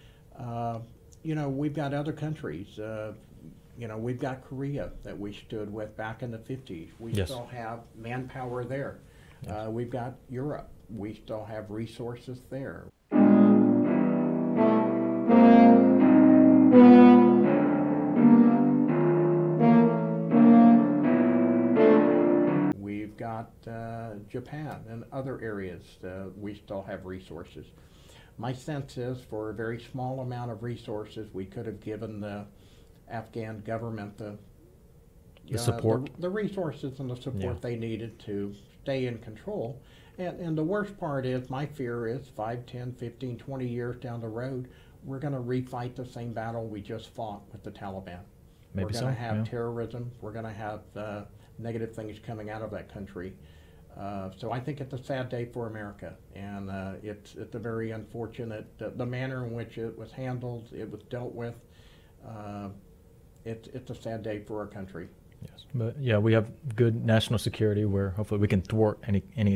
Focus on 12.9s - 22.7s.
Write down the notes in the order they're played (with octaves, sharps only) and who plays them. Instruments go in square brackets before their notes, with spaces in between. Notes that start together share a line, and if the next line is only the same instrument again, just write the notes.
[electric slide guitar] A#2 G3 B3 D4 F4 [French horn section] G#3
[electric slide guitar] G2 E3 G3 B3 E4
[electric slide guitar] B2 G3 B3 E4 [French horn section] A3
[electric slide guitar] A#2 F3 G#3 C4 [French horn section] A#3
[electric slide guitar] A#2 G3 C4 D#4
[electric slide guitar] B2 G#3 C#4 F4 [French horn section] B3
[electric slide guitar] F2 D3 F#3 A3 C#4
[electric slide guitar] D3 G3 B3 [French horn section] A#3
[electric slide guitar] D#3 F#3 A3 C#4 F4
[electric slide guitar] E3 A3 C#4 [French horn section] A#3
[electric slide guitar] F2 D3 F#3 A3 [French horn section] A#3
[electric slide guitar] A#2 F#3 B3 E4
[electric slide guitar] F2 C#3 F3 A#3 D4 [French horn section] A3
[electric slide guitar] D3 F#3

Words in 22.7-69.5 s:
We've got uh, Japan and other areas. Uh, we still have resources. My sense is for a very small amount of resources, we could have given the Afghan government the, The uh, support. the, the resources and the support Yeah. they needed to stay in control. And, and the worst part is, my fear is 5, 10, 15, 20 years down the road, we're going to refight the same battle we just fought with the Taliban. Maybe we're going to have yeah. terrorism. We're going to have uh, negative things coming out of that country. Uh, so I think it's a sad day for America, and uh, it's it's a very unfortunate the manner in which it was handled, it was dealt with. Uh, it's it's a sad day for our country. Yes, but yeah, we have good national security where hopefully we can thwart any any